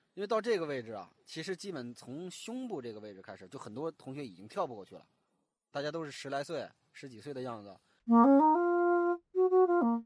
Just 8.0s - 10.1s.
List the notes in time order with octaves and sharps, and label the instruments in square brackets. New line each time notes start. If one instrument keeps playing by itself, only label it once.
[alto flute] A#3
C#4
D#4
F4
F#4
F#4
F4
A#3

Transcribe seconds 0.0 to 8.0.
因为到这个位置啊，其实基本从胸部这个位置开始，就很多同学已经跳不过去了。大家都是十来岁、十几岁的样子，